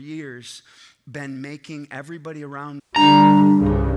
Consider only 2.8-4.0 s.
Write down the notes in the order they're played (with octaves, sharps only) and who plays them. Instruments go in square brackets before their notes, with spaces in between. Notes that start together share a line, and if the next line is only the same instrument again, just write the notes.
[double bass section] D3 G3 [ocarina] D4 [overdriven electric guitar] A#5
[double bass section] C2 G2 C#3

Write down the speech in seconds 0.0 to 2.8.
years been making everybody around